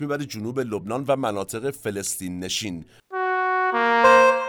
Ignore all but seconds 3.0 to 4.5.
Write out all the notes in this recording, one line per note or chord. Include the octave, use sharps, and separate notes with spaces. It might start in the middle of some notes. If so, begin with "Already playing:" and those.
F#4
A#3
C5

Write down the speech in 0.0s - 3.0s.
می‌بره جنوب لبنان و مناطق فلسطین نشین.